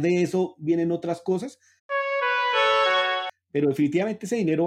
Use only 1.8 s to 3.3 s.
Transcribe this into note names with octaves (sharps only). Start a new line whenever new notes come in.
C#5
B4
A4 C#5
F#4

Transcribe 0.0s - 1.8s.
de eso vienen otras cosas,